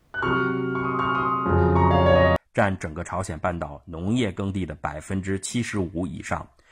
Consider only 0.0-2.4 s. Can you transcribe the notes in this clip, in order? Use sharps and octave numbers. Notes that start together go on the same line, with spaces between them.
F#6
C3 F#3 C#6 F6
C#6
C6 D#6
C#6 F6
C6 D#6
F2 C#3 F#3
A#5 C#6
C#5 F5
C#5
D#5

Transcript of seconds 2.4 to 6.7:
占整个朝鲜半岛农业耕地的百分之七十五以上，